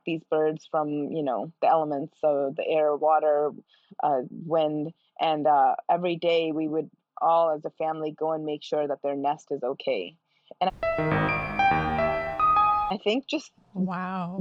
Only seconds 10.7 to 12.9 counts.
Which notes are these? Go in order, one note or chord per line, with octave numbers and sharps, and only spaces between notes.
E5
D#3
G#1
D7
G5
D#2
E5
D#6
G#5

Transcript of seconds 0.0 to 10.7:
these birds from, you know, the elements, so the air, water, uh, wind. And uh, every day we would all, as a family, go and make sure that their nest is okay. And